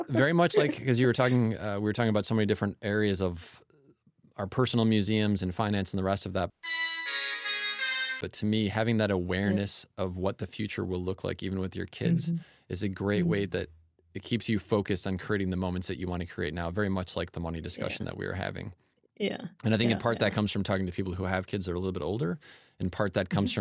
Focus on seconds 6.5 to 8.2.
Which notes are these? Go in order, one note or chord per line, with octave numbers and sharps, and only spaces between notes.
E4 B5
C#4 D#4 G#4 A#4 C#5
A3 C#4 G#4
C4 C5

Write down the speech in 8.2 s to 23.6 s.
But to me, having that awareness yeah. of what the future will look like, even with your kids, mm-hmm. is a great mm-hmm. way that it keeps you focused on creating the moments that you want to create now. Very much like the money discussion yeah. that we were having. Yeah. And I think yeah, in part yeah. that comes from talking to people who have kids that are a little bit older. In part that comes mm-hmm.